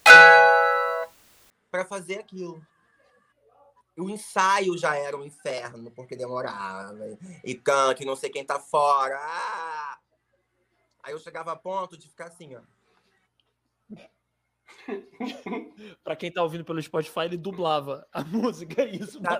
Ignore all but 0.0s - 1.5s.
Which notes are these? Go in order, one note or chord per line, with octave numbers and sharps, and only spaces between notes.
B4 C#5 E5 G#5